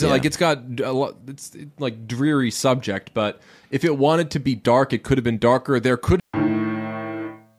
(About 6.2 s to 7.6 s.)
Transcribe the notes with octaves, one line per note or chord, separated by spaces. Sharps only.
A2 D#3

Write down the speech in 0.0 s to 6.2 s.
like it's got a lot. It's like dreary subject, but if it wanted to be dark, it could have been darker. There could